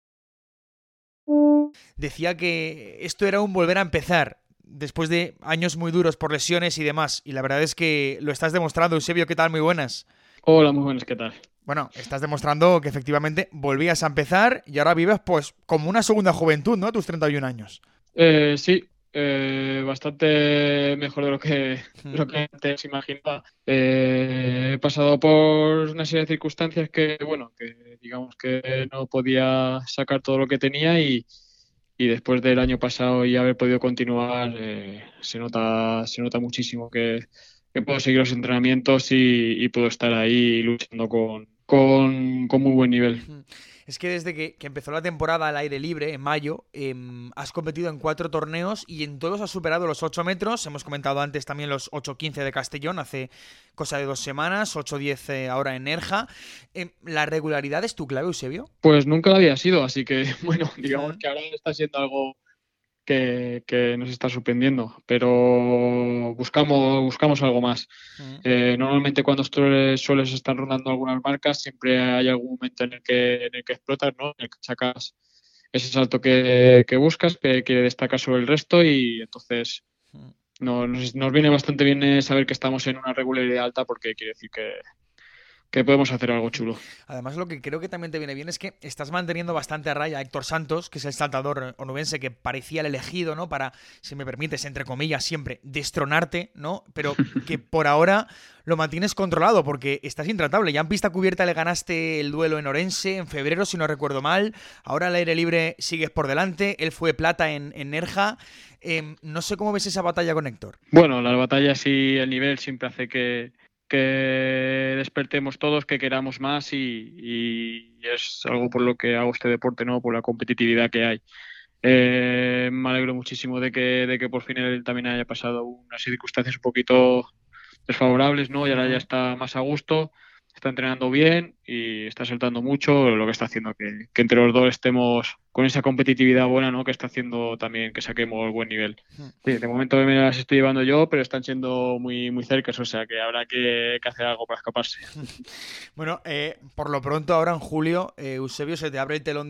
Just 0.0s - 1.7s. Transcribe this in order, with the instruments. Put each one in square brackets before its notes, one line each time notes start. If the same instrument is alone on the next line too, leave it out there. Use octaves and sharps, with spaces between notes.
[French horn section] D4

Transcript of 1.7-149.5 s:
decía que esto era un volver a empezar, después de años muy duros por lesiones y demás. Y la verdad es que lo estás demostrando, Eusebio, ¿qué tal? Muy buenas. Hola, muy buenas, ¿qué tal? Bueno, estás demostrando que efectivamente volvías a empezar y ahora vives pues como una segunda juventud, ¿no? A tus 31 años. Eh, sí, eh, bastante mejor de lo que, lo que antes imaginaba. Eh, he pasado por una serie de circunstancias que, bueno, que digamos que no podía sacar todo lo que tenía y, después del año pasado y haber podido continuar, se, nota, se nota muchísimo que, puedo seguir los entrenamientos y puedo estar ahí luchando con, con, muy buen nivel. Es que desde que, empezó la temporada al aire libre, en mayo, em, has competido en cuatro torneos y en todos has superado los 8 metros. Hemos comentado antes también los 8.15 de Castellón, hace cosa de dos semanas, 8.10 eh, ahora en Nerja. Em, ¿La regularidad es tu clave, Eusebio? Pues nunca lo había sido, así que bueno, digamos que ahora está siendo algo que, nos está sorprendiendo, pero buscamos, buscamos algo más. Eh, normalmente cuando sueles estar rondando algunas marcas, siempre hay algún momento en el que, en el que explotas, ¿no? en el que sacas ese salto que, buscas, que quiere destacar sobre el resto y entonces nos, nos viene bastante bien saber que estamos en una regularidad alta porque quiere decir que, que podemos hacer algo chulo. Además, lo que creo que también te viene bien es que estás manteniendo bastante a raya a Héctor Santos, que es el saltador onubense que parecía el elegido, ¿no? Para, si me permites, entre comillas, siempre destronarte, ¿no? Pero que por ahora lo mantienes controlado porque estás intratable. Ya en pista cubierta le ganaste el duelo en Orense en febrero, si no recuerdo mal. Ahora al aire libre sigues por delante. Él fue plata en, Nerja. Em, no sé cómo ves esa batalla con Héctor. Bueno, la batalla sí, el nivel siempre hace que, que despertemos todos, que queramos más y, es algo por lo que hago este deporte, ¿no? Por la competitividad que hay. Eh, me alegro muchísimo de que, de que por fin él también haya pasado unas circunstancias un poquito desfavorables, ¿no? Y ahora ya está más a gusto, está entrenando bien y está saltando mucho, lo que está haciendo que, que entre los dos estemos con esa competitividad buena ¿no? que está haciendo también que saquemos buen nivel. de momento me las estoy llevando yo, pero están siendo muy, muy cercas, o sea que habrá que, hacer algo para escaparse. Bueno, eh, por lo pronto ahora en julio, eh, Eusebio, se te abre el telón